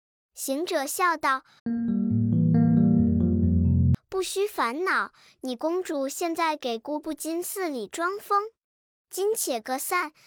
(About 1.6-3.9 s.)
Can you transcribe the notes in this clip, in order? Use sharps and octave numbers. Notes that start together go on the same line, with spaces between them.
A#3
G3
A2
E3
A#3
G3
F2
F3
F2
C3